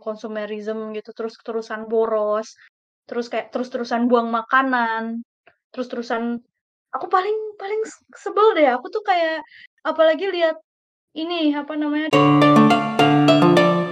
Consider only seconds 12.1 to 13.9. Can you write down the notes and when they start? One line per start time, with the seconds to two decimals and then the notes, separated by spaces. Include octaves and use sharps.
12.13 D3 C#5
12.42 D5
12.56 A3
12.70 F5
12.99 D3 F5
13.28 E5
13.42 F3
13.57 D5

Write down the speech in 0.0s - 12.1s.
konsumerisme gitu, terus-terusan boros, terus kayak terus-terusan buang makanan, terus-terusan aku paling paling sebel deh. Aku tuh kayak apalagi lihat ini apa namanya